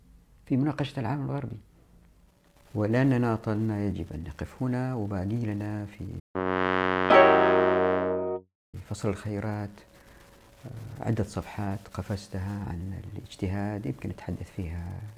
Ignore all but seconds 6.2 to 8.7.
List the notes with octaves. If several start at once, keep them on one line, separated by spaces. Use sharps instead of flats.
F#2
E4 F#4 G4 A#4 C#5 D#5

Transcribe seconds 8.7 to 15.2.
فصل الخيرات آه، عدة صفحات قفزتها عن الاجتهاد يمكن أتحدث فيها